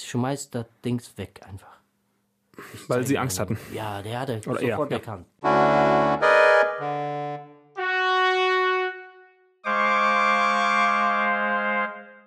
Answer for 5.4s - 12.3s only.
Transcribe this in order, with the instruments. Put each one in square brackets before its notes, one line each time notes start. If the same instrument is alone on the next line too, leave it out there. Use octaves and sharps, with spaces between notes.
[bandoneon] D2 D3 C#4 D4 E4 F#4
G#4 A#4 B4 D5 D#5 G#5
D3
[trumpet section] F#4
[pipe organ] G#3 C5 F5 [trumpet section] C#6 D6